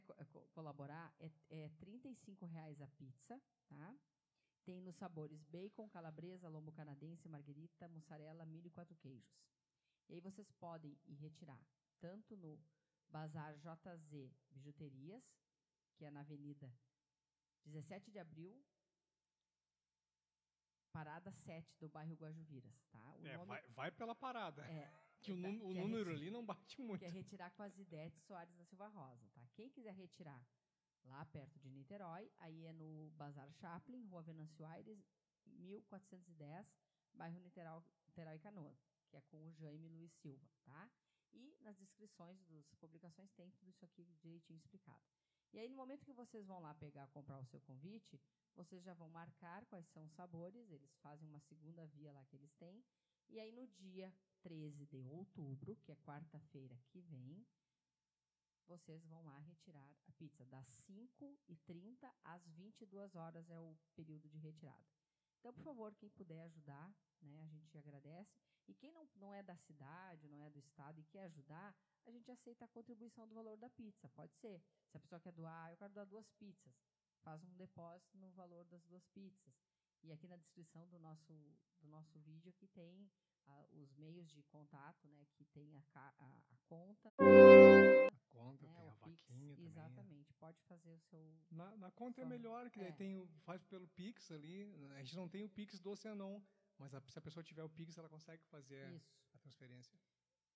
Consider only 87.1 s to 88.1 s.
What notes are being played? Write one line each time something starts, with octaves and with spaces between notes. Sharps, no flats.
G2 C4 E4 C5